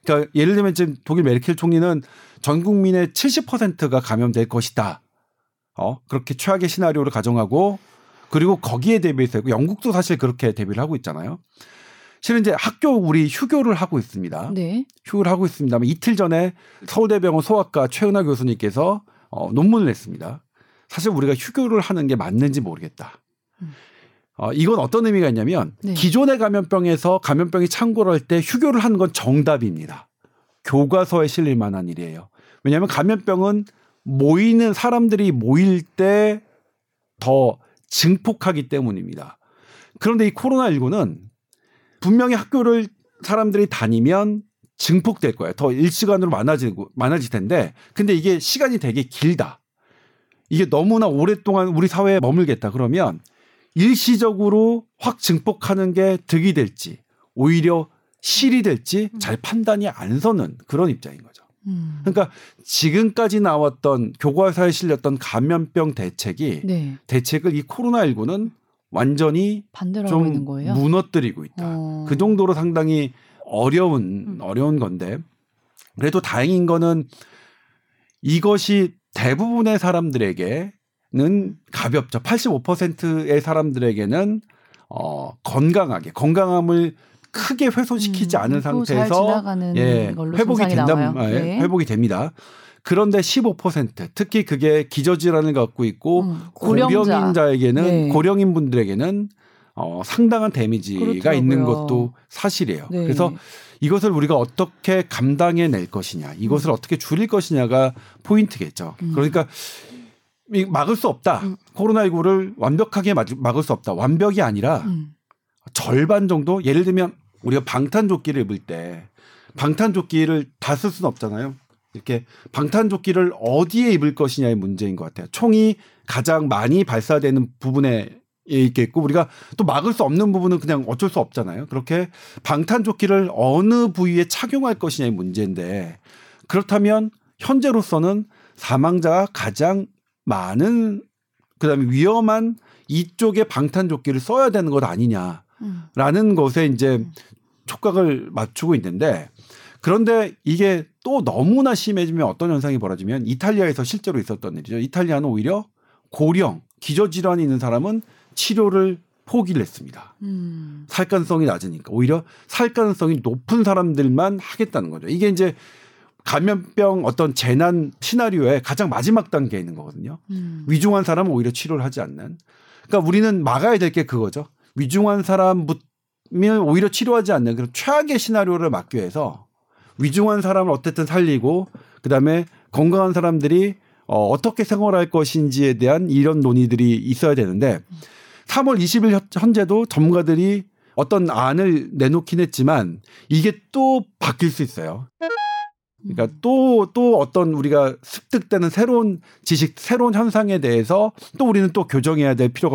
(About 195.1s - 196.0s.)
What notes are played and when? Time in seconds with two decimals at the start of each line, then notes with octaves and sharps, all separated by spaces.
195.21 E4
195.29 A#4
195.37 G#5